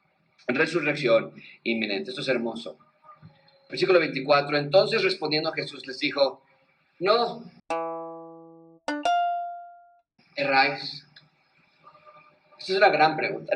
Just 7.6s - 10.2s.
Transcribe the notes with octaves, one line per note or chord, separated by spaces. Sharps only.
E3
D4
F5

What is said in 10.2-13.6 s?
erráis. Esta es una gran pregunta.